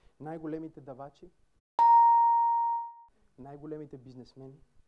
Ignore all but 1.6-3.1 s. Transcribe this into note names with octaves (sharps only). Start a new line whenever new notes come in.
A#5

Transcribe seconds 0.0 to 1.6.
най-големите давачи,